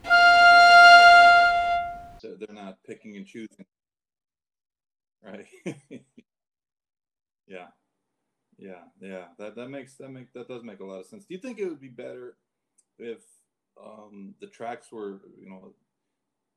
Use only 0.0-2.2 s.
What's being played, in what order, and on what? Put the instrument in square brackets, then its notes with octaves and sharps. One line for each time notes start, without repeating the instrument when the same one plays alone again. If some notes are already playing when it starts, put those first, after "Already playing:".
[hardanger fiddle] F5 [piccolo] F6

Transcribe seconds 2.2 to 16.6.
They're, they're not picking and choosing. Right. yeah. Yeah, yeah, that that makes that make that does make a lot of sense. Do you think it would be better if um, the tracks were, you know,